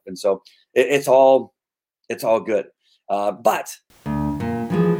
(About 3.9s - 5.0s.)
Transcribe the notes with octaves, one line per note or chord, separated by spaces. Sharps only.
D2
A#2
E3 F3 G#3